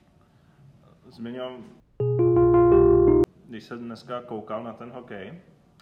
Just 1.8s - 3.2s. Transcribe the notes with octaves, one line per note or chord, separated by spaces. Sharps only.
B2 G#4
F4
C2 F4
F4
C2 G4
D#4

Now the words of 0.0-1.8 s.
Zmiňoval,